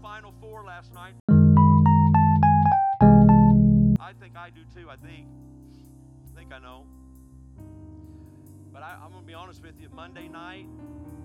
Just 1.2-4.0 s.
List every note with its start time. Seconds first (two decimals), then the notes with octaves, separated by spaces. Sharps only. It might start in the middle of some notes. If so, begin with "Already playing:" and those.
1.29 F#2 D#3 G#3
1.57 B5
1.86 A#5
2.15 A5
2.43 G#5
2.66 G#5
2.72 G5
3.01 C2 C3 E3 G#3 G#5
3.29 A5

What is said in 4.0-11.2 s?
I think I do too. I think. I think I know. But I, I'm going to be honest with you. Monday night,